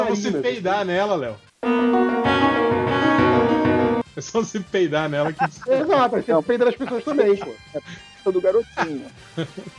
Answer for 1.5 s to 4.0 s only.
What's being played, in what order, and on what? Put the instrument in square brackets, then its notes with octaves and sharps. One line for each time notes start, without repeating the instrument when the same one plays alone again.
[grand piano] A#3 [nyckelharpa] B3
[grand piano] A#3
F#4
A#3
[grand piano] B2 [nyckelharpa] C#4
[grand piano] D#4
A#3
B2
[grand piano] B2 [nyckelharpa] C#4
[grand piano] D#4
B2
A#3
D#4
B2
A#3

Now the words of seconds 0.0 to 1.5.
você narinas. peidar nela, Léo.